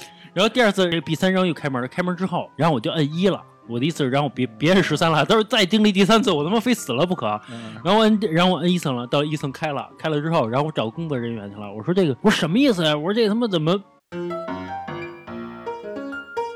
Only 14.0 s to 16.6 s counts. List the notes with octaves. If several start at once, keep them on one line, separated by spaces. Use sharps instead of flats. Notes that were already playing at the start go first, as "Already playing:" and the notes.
F3
E5
F#2
G5
G1
D7
A#1
A#4
G#3
C#4
F6
A#4